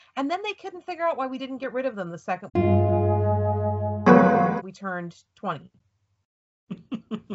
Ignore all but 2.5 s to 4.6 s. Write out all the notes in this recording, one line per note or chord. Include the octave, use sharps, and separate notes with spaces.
G2 G#3 F4
F#3 B3 F#4 B4 F5